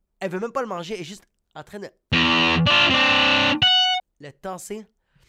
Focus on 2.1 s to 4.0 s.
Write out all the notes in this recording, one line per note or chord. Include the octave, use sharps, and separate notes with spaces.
E2
D4 F4
C4 D4
F#5